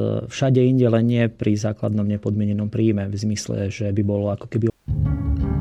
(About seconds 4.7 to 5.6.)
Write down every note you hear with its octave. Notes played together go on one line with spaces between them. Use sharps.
D2 G#2
C#2 C#4
C#2
D1 A1 C#3 G3